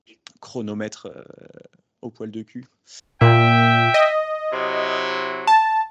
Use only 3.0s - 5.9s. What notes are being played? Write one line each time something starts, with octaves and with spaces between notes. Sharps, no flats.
A#2 E5 G5
D#5
C3 F#3 E4
A5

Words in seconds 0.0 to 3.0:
chronomètre au poil de cul.